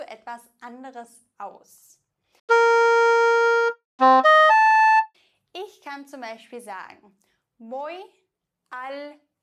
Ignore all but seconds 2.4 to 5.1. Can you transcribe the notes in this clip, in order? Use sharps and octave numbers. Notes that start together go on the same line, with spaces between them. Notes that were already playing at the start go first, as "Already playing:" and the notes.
A#4
C4
D#5
A5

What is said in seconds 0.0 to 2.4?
etwas anderes aus.